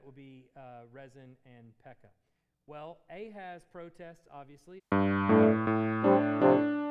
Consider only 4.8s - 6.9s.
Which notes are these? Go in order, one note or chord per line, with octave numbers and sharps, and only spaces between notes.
G2
A2 A3 D4
A2
G3 C4 D4
C3 F3 D4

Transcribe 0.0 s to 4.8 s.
would be uh, Rezin and Pekah. Well, Ahaz protests, obviously,